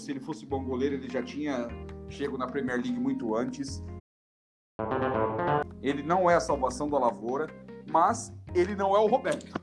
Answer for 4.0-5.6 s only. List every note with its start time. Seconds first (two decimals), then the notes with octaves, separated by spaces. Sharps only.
4.79 A2
4.91 C3
5.02 C3
5.14 A2
5.39 F3
5.47 D3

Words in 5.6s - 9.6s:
Ele não é a salvação da lavoura, mas ele não é o Roberto.